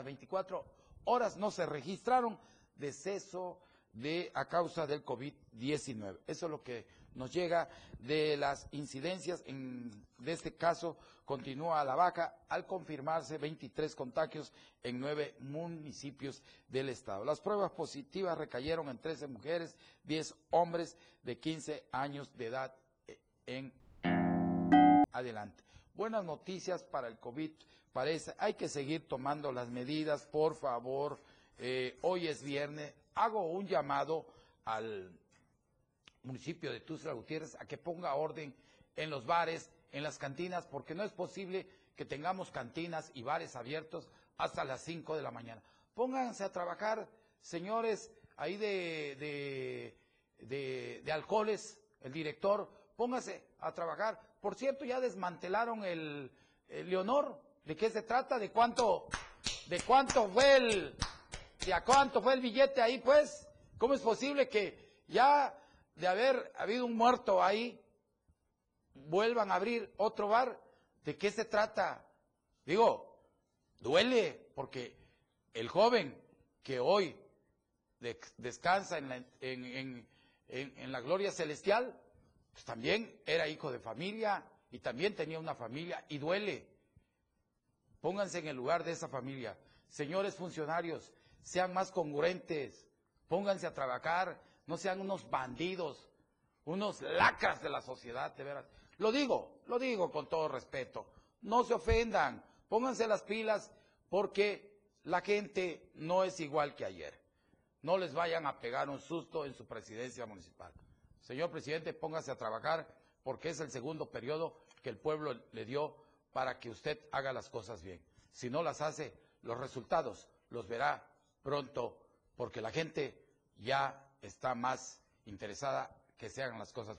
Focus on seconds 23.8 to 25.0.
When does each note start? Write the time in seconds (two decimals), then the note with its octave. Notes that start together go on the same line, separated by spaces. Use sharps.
24.05 F2 G#2
24.72 D4 F#5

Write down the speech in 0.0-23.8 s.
24 horas no se registraron deceso de, a causa del COVID-19. Eso es lo que nos llega de las incidencias. En, de este caso continúa a la baja al confirmarse 23 contagios en nueve municipios del estado. Las pruebas positivas recayeron en 13 mujeres, 10 hombres de 15 años de edad eh, en